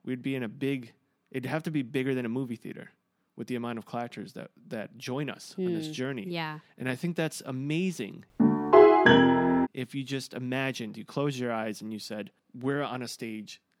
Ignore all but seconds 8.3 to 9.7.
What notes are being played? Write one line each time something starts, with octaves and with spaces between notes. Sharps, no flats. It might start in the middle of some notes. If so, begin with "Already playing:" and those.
D2
E4 F#4 G#4 E5 G#5 C6
F2 C3 A#4 G#6 F#7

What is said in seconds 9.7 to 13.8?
If you just imagined, you close your eyes and you said, "We're on a stage."